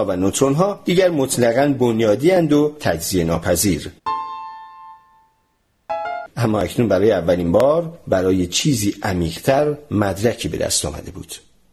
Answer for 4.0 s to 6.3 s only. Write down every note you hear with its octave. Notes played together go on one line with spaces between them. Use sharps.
A5 C6
E5 G#5
F5